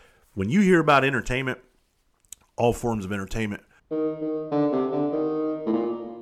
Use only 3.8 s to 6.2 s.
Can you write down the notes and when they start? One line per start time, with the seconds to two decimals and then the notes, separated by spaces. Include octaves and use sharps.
3.91 D#3
4.21 D#3
4.52 D3
4.72 C3
4.92 D3
5.13 D#3
5.66 A2
5.73 A#2